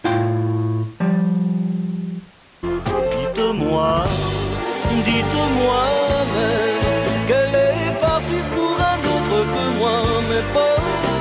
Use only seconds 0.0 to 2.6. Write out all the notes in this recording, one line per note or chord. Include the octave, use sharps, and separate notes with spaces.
A2 E4 F4 G5
F3 G3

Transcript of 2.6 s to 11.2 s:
dites-moi, dites-moi même qu'elle est partie pour un autre que moi, mais pas